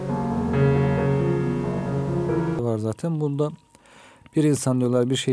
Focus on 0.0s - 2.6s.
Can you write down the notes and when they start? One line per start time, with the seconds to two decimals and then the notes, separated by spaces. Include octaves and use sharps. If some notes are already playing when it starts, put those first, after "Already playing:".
Already playing: C#3 F#3 C5
0.09 D#2
0.31 E1
0.53 C#3
0.75 F#3
0.97 C#3 A#4
1.19 F3
1.41 E2
1.64 F#1
1.86 C#3
2.07 F3
2.29 E3 A#4